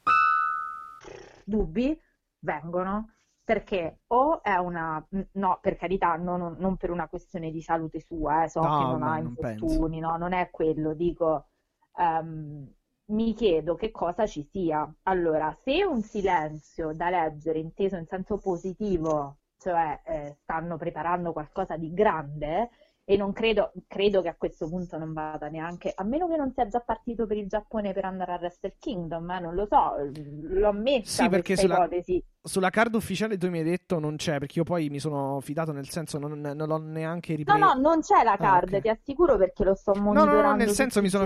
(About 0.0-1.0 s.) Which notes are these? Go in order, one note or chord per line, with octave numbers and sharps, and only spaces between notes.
D#6 E6 F#6 E7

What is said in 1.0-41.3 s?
dubbi vengono perché o è una no, per carità, no, non, non per una questione di salute sua, eh, so No, che non ha non infortuni, no, non è quello, dico ehm, mi chiedo che cosa ci sia. Allora, se un silenzio da leggere inteso in senso positivo, cioè eh, stanno preparando qualcosa di grande, e non credo, credo che a questo punto non vada neanche, a meno che non sia già partito per il Giappone per andare a Wrestle Kingdom, eh, non lo so, l'ho messa Sì, perché sulla- ipotesi. Sulla card ufficiale tu mi hai detto non c'è, perché io poi mi sono fidato, nel senso non, non l'ho neanche No, ripreso. no, non c'è la Ah, card, ok. ti assicuro perché lo sto No, no, monitorando no, nel senso mi sono giorni.